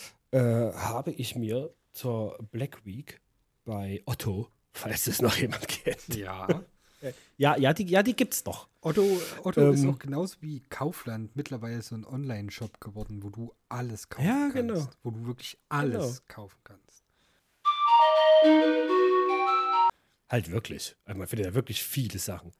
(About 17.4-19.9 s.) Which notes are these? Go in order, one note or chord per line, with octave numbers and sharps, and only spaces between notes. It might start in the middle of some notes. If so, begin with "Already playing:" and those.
D6
A#5
D#5
D#5
D#4
B4
F#4
G5
E6
A#5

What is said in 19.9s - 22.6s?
Halt wirklich. Also man findet ja wirklich viele Sachen.